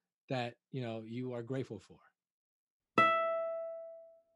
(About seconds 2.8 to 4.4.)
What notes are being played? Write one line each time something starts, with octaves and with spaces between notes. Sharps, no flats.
E5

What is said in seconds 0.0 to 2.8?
that you know you are grateful for